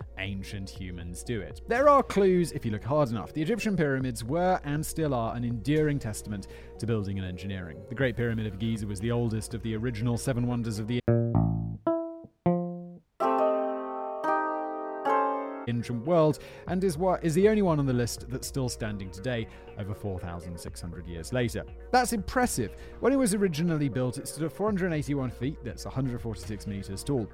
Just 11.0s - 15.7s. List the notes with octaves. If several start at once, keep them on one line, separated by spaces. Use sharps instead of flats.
A#2
A1
E4
F3
A3 C4 G4 E5
D#5
D#4 G4
C#4 A4 C5